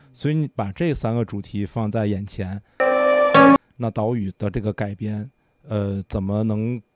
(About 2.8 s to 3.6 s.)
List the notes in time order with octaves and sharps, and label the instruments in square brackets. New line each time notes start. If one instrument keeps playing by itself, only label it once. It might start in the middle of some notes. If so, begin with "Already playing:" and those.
Already playing: [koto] C4 [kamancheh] D5
[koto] C#4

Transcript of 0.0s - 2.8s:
所以你把这三个主题放在眼前，